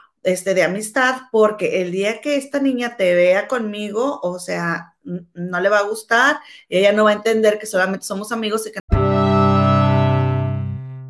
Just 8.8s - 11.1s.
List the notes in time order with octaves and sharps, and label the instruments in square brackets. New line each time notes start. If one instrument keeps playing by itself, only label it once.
[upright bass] G2 [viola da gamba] C3 [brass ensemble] G3 D4 E5